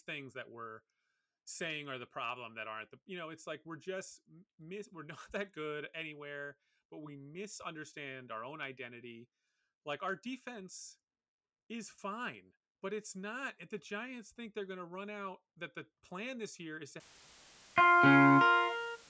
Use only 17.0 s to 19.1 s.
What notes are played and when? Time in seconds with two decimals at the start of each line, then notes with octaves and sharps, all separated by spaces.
17.78 F4
18.03 C#3 C#4
18.41 A#4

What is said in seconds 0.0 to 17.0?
things that we're saying are the problem that aren't the you know it's like we're just miss we're not that good anywhere but we misunderstand our own identity. Like our defense is fine but it's not. If the Giants think they're going to run out, that the plan this year is to